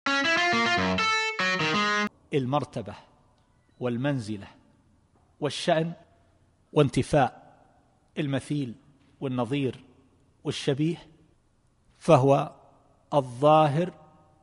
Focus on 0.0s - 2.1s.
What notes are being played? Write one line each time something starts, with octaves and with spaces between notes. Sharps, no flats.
C#4
E4
F4
A#3
F4
F#2
A4
F#3
D#3
G#3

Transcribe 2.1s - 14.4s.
المرتبة والمنزلة والشأن وانتفاء المثيل والنظير والشبيه فهو الظاهر